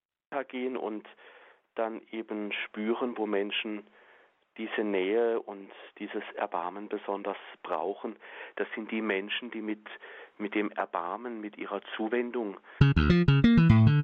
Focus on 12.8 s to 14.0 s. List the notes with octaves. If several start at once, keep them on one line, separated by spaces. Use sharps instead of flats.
C#3
D2
F3
C#3
A#3
E3
A2
D3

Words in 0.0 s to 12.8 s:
gehen und dann eben spüren, wo Menschen diese Nähe und dieses Erbarmen besonders brauchen. Das sind die Menschen, die mit, mit dem Erbarmen, mit ihrer Zuwendung,